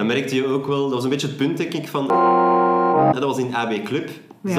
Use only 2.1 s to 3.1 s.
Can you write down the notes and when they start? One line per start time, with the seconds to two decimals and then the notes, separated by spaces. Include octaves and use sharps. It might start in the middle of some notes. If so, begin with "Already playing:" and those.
Already playing: F#3 C4 F4 A#4
2.92 C#3 G#3 C4 D#4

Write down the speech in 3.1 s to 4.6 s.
hè, Dat was in AB Club. Dus Ja.